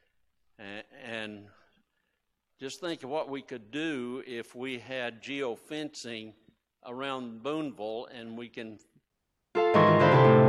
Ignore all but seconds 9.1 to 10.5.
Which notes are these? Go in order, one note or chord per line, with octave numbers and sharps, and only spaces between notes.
F4 A4 F5
G#2 D#3 E3 D#5 C6 C#6
F4
D3 D4 E4 C5 F5 B5
C3 E4 A4 C5
A2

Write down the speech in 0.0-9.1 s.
And, and just think of what we could do if we had geofencing around Booneville and we can